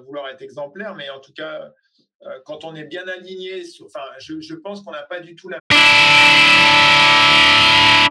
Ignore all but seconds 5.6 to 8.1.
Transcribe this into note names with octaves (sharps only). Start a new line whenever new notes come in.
D4 E4